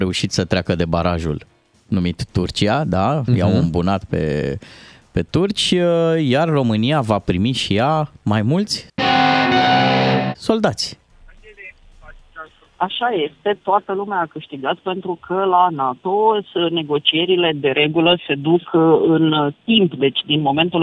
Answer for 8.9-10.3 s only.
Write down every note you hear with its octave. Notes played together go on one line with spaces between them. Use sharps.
C4 F#4
C2 F#5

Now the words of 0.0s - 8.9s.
reușit să treacă de barajul numit Turcia, da? Mhm. I-au îmbunat pe, pe turci, uh, iar România va primi și ea mai mulți